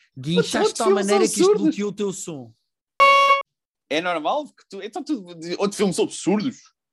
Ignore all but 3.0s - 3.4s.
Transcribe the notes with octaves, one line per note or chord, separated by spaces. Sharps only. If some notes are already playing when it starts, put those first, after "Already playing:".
Already playing: C#5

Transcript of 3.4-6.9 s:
É normal? Que tu, então tu, outro filme sobre surdos?